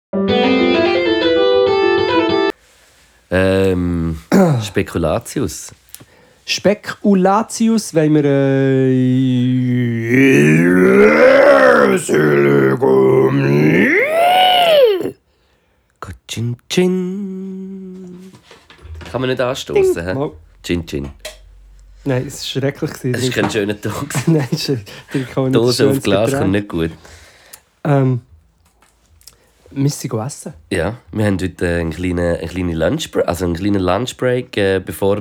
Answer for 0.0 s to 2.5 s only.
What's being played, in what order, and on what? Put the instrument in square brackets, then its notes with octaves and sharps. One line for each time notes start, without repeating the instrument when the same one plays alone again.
[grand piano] G3
[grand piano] A3 [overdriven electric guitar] B3
[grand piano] B3 [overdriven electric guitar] C4
[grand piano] F4
[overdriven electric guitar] E4 [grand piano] F4
[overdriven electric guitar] G4
C5
[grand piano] E4 [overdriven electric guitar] A4
[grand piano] E4 [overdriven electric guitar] B4
[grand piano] G4
G4
[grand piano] G4 [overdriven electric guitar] A4
[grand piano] F4
[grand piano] F4 [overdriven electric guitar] A4
[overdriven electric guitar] B4
[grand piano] E4
[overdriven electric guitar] A4
[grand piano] G4 [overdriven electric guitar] A4